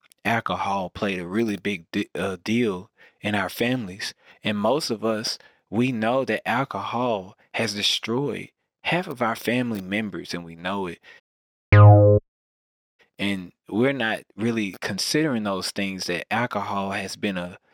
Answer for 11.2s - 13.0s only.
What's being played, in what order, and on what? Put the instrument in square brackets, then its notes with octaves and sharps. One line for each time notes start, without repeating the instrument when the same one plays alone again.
[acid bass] G#2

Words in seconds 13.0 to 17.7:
and we're not really considering those things that alcohol has been a,